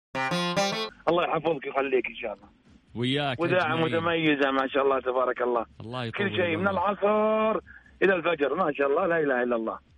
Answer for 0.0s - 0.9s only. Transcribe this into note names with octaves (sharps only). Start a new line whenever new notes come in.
C3
F3
G3
A3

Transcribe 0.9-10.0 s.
الله يحفظك ويخليك إن شاء الله. وياك وذاعه أجمعين. متميزة ما شاء الله تبارك الله. الله يطول كل شيء من. العصر إلى الفجر ما شاء الله لا إله إلا الله.